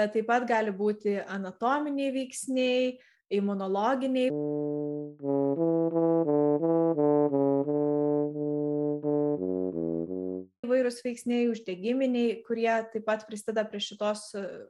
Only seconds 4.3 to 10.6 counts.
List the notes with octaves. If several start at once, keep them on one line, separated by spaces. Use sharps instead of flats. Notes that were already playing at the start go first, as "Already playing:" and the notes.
Already playing: D3
C#3
E3
E3
D3
E3
D3
C#3
D3
D3
D3
F#2
E2
F#2